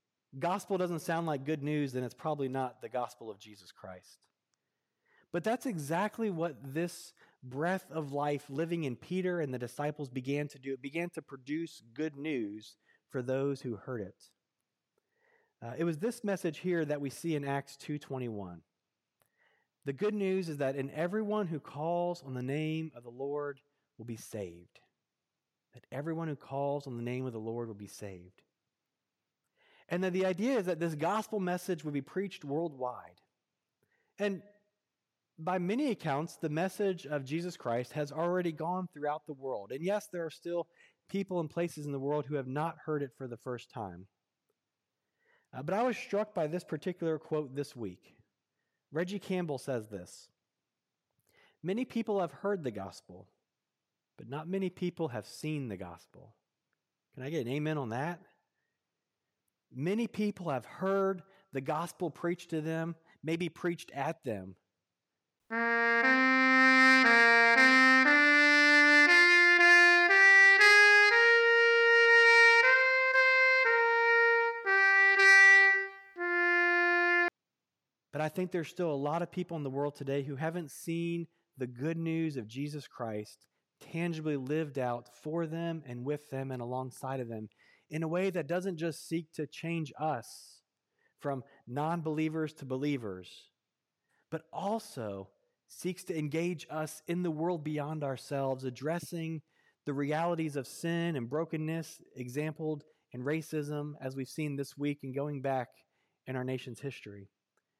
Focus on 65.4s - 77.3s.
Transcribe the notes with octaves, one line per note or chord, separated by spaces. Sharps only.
A#3
C4
A#3
C4
D4
F4
F4
G4
G#4
A#4
C5
C5
A#4
G4
G4
F4